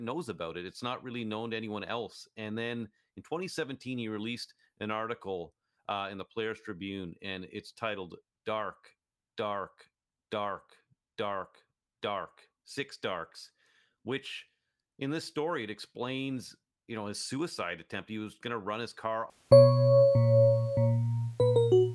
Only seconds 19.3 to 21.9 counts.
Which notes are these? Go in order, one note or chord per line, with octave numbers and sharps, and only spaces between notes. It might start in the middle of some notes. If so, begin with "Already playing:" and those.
B2 C#5
A#2
A#2
A#2 B4
A#4
F#4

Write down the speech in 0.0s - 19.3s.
knows about it. It's not really known to anyone else. And then in 2017, he released an article uh, in the Players Tribune, and it's titled "Dark, Dark, Dark, Dark, Dark: Six Darks," which in this story it explains, you know, his suicide attempt. He was going to run his car